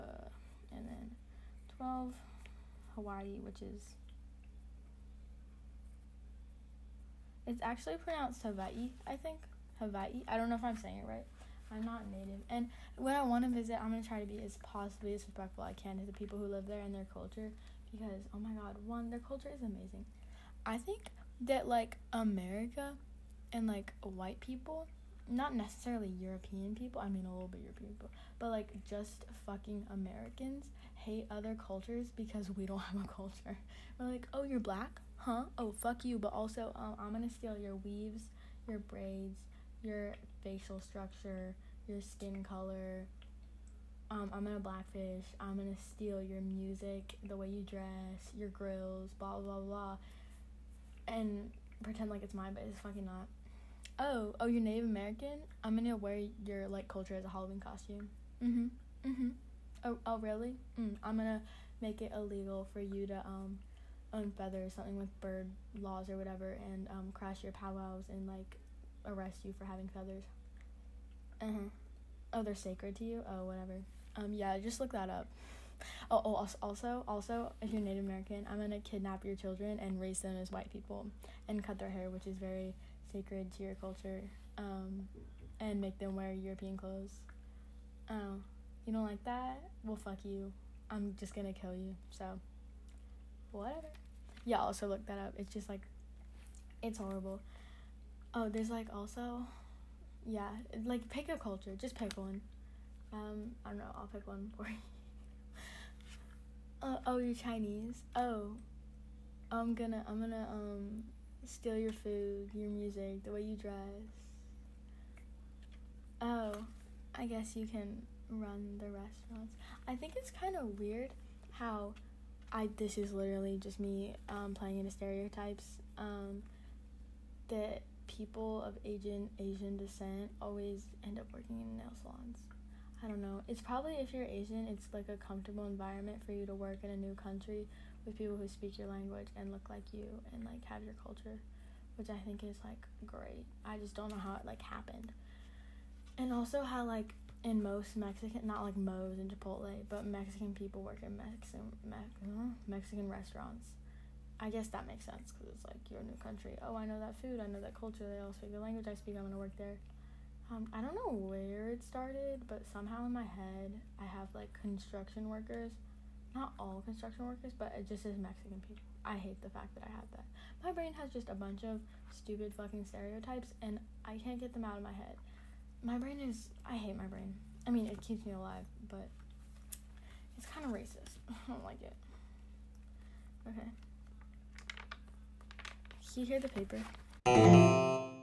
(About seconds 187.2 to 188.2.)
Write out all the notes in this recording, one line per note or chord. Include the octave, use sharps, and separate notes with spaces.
B2
A2
F2
C3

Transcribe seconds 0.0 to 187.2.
And then 12, Hawaii, which is It's actually pronounced Hawaii, I think. Hawaii. I don't know if I'm saying it right. I'm not native. And when I want to visit, I'm going to try to be as possibly as respectful I can to the people who live there and their culture because, oh my god, one, their culture is amazing. I think that, like, America and, like, white people, not necessarily European people, I mean, a little bit European people, but, like, just fucking Americans hate other cultures because we don't have a culture. We're like, oh, you're black? huh? Oh, fuck you. But also, um, I'm gonna steal your weaves, your braids, your facial structure, your skin color. Um, I'm gonna blackfish. I'm gonna steal your music, the way you dress, your grills, blah blah blah, and pretend like it's mine, but it's fucking not. Oh, oh, you're Native American. I'm gonna wear your like culture as a Halloween costume. Mhm. Mhm. Oh, oh, really? Mm, I'm gonna make it illegal for you to um unfeather something with bird laws or whatever and um, crash your powwows and like arrest you for having feathers. Uh huh. Oh, they're sacred to you. Oh, whatever. Um, yeah, just look that up. Oh, oh, also, also, if you're Native American, I'm gonna kidnap your children and raise them as white people, and cut their hair, which is very sacred to your culture, um, and make them wear European clothes. Oh, you don't like that? Well, fuck you. I'm just gonna kill you. So whatever. Yeah, also look that up. It's just like, it's horrible. Oh, there's like also, yeah, like pick a culture. Just pick one. Um, I don't know. I'll pick one for you. Uh, oh, you're Chinese. Oh, I'm gonna I'm gonna um steal your food, your music, the way you dress. Oh, I guess you can run the restaurants. I think it's kind of weird how I this is literally just me um, playing into stereotypes. Um, that people of Asian Asian descent always end up working in nail salons. I don't know. It's probably if you're Asian, it's like a comfortable environment for you to work in a new country with people who speak your language and look like you and like have your culture, which I think is like great. I just don't know how it like happened. And also how like in most Mexican, not like Moe's and Chipotle, but Mexican people work in Mexican Me- Mexican restaurants. I guess that makes sense because it's like your new country. Oh, I know that food. I know that culture. They all speak the language I speak. I'm gonna work there. Um, I don't know where it started, but somehow in my head I have like construction workers. Not all construction workers, but it just is Mexican people. I hate the fact that I have that. My brain has just a bunch of stupid fucking stereotypes, and I can't get them out of my head my brain is I hate my brain. I mean, it keeps me alive, but it's kind of racist. I don't like it. Okay. You hear the paper?